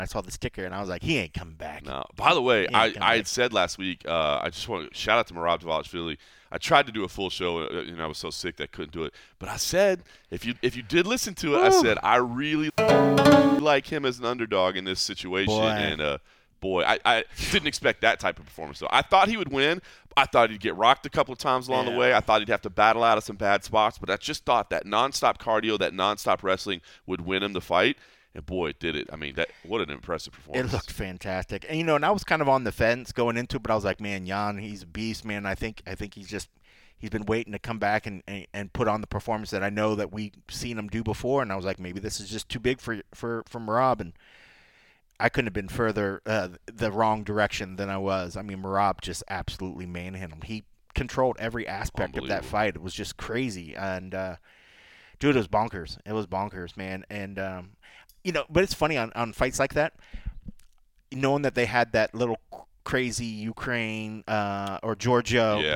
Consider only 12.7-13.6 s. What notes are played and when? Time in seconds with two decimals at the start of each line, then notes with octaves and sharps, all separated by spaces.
12.78 A3
12.88 C#3 G3 B3
13.17 C#4
13.25 D4
13.32 C#4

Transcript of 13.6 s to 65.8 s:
like him as an underdog in this situation. Boy. And uh, boy, I, I didn't expect that type of performance. So I thought he would win. I thought he'd get rocked a couple of times along Yeah. the way. I thought he'd have to battle out of some bad spots. But I just thought that nonstop cardio, that nonstop wrestling, would win him the fight. And boy, it did it. I mean, that what an impressive performance. It looked fantastic, and you know, and I was kind of on the fence going into it, but I was like, "Man, Yan, he's a beast, man. I think, I think he's just, he's been waiting to come back and, and, and put on the performance that I know that we've seen him do before." And I was like, maybe this is just too big for for for Merab, and I couldn't have been further uh, the wrong direction than I was. I mean, Merab just absolutely manhandled him. He controlled every aspect of that fight. It was just crazy, and uh, dude, it was bonkers. It was bonkers, man. And um, you know, but it's funny on, on fights like that, knowing that they had that little crazy Ukraine uh, or Georgia Yeah.